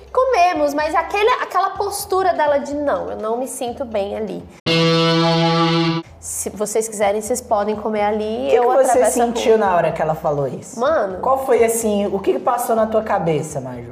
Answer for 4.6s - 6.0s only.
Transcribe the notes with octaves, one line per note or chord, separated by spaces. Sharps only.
E3